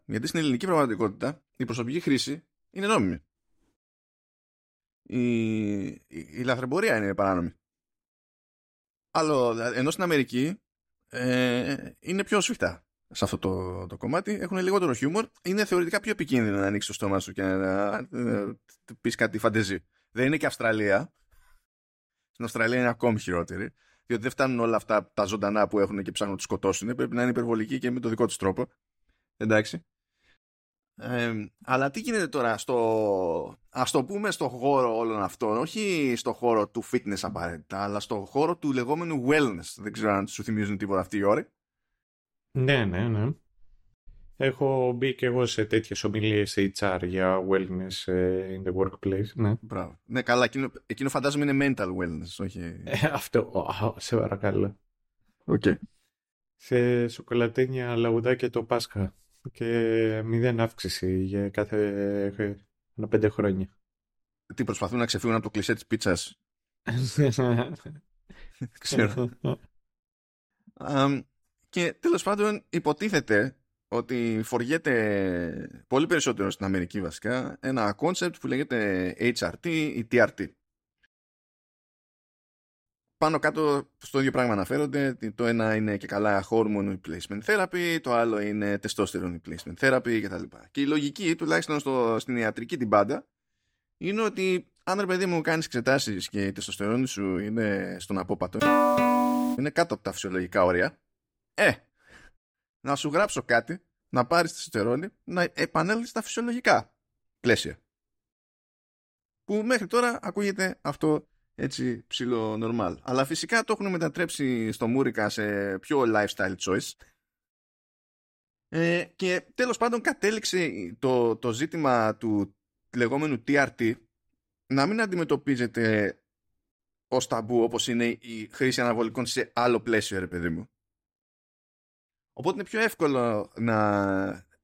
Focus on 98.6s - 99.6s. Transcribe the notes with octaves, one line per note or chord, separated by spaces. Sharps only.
B3 D4
B3